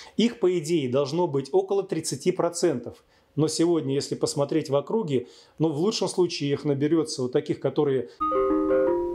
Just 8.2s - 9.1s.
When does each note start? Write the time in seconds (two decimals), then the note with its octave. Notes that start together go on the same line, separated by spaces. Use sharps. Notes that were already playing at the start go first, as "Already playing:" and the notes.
Already playing: D#4 D#6
8.31 G4 C5
8.50 D#4
8.69 G4 C5
8.87 F4